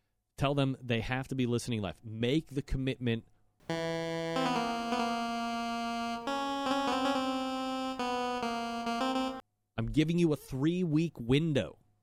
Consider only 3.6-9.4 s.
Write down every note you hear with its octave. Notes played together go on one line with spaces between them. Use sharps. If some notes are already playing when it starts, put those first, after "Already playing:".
E3
C4
B3
A#3
B3
A#3
C#4
C4
C#4
B3
C4
C#4
C4
B3
A#3
A#3
C4
C4